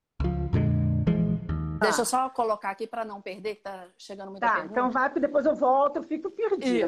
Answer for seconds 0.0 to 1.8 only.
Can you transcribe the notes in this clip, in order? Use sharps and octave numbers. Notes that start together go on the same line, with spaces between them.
C#2 F3
F2 A#2 D3 G#3
A#1 E3 F3 G#3
D#2